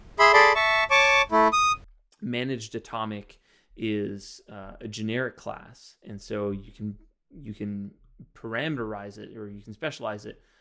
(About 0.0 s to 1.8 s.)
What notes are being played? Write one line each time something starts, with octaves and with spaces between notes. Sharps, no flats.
G#4 E5 B5 C6
G#4 A4 D5 B5 C6
E5 A5 C#6
C#5 A5 C#6 D6
A3 E4
D#6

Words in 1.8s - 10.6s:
managed atomic is uh, a generic class, and so you can you can parameterize it or you can specialize it